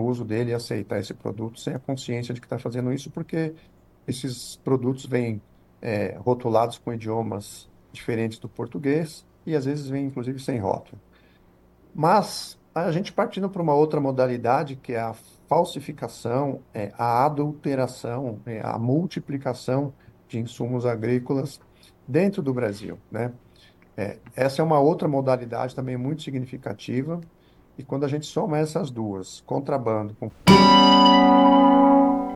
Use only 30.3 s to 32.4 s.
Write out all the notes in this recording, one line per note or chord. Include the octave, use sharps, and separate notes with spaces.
G3 B3 C#4 B5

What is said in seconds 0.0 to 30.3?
uso dele e aceitar esse produto sem a consciência de que está fazendo isso, porque esses produtos vêm é, rotulados com idiomas diferentes do português e às vezes vêm inclusive sem rótulo. Mas a gente partindo para uma outra modalidade que é a falsificação, é a adulteração, é a multiplicação de insumos agrícolas dentro do Brasil, né? É, essa é uma outra modalidade também muito significativa e quando a gente soma essas duas, contrabando com